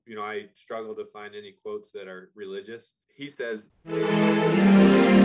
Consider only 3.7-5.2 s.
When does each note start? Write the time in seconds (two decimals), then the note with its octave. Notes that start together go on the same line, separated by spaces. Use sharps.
3.84 E3 G#3 A4
4.42 G3 A#3 C4 F4